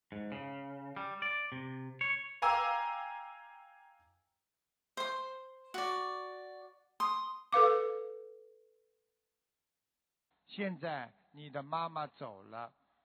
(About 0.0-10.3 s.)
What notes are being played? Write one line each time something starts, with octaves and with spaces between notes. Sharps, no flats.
G#2
C#3
G3
D5
C3
C#5
F5 G5 G#5 A#5 D6 E6
C5 C6
F#4 D5
C6 D#6
A4 B4 F5 D6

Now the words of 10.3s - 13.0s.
现在你的妈妈走了，